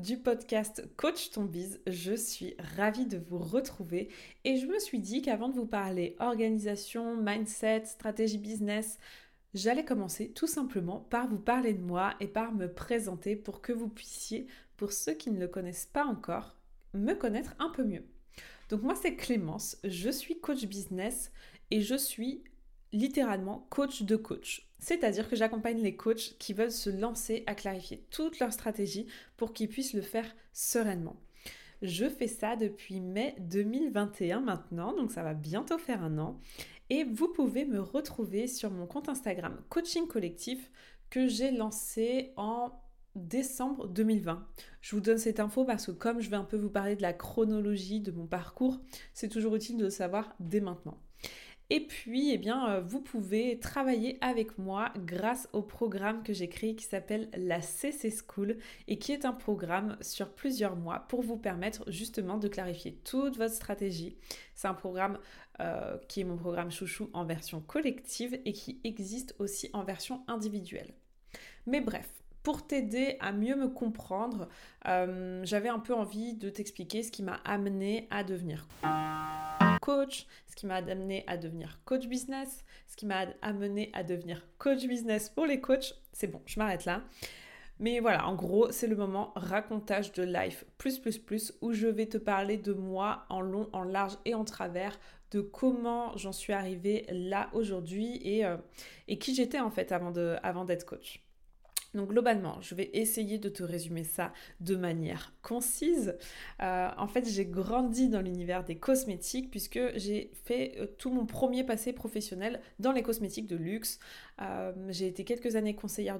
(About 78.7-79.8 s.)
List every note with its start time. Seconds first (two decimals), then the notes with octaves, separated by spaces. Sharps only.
78.83 D#3
79.61 F2